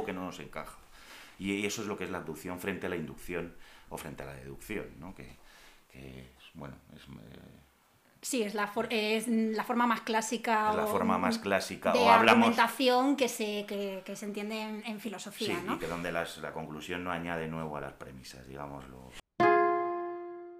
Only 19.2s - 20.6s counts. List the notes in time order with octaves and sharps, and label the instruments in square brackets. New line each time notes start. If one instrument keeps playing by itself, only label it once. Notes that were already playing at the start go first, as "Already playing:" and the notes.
[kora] F4 G#4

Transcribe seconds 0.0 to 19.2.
que no nos encaja. Y eso es lo que es la abducción frente a la inducción o frente a la deducción, ¿no? que, que bueno, es... Eh, sí, es la, es la forma más clásica. Es la forma más clásica. De o hablamos, argumentación que se, que, que se entiende en, filosofía. Sí, y que donde las, la conclusión no añade nuevo a las premisas, digámoslo.